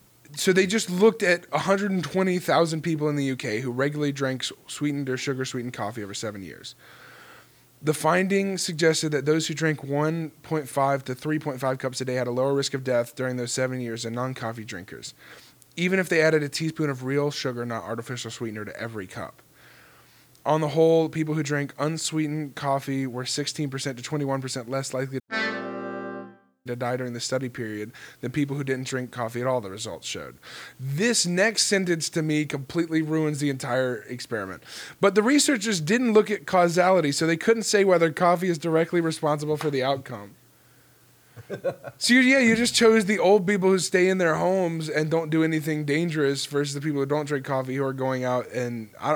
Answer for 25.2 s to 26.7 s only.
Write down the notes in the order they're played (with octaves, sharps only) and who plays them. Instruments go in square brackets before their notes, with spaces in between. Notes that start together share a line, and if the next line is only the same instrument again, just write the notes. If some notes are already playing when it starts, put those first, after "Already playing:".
[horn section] A#2 G3 C4 G4 [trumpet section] A3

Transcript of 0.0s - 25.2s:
So they just looked at 120,000 people in the UK who regularly drank sweetened or sugar sweetened coffee over seven years. The finding suggested that those who drank 1.5 to 3.5 cups a day had a lower risk of death during those seven years than non coffee drinkers, even if they added a teaspoon of real sugar, not artificial sweetener, to every cup. On the whole, people who drank unsweetened coffee were 16% to 21% less likely